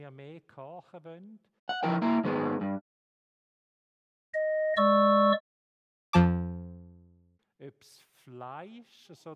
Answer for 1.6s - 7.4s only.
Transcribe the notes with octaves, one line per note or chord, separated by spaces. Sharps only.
F#5
F3 E4 A#4 G5
A#3 E4 A#4
G#2 D#3 G#3 B3
G2
D#5
G#3 D5 C#6 E6
F2 F3 A5 D6